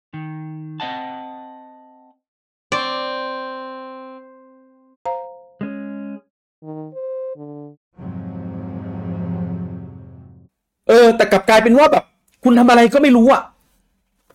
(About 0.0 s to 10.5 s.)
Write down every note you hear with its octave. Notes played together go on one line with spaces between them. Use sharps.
D#3
C4 D#5 F#5 A5
C4 D5
C5 F5 A#5
G#3 C#4
D#3
C5
D3
F2 G#2 C3 F3 F#3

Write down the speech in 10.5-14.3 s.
เออ แต่กลับกลายเป็นว่าแบบคุณทำอะไรก็ไม่รู้อะ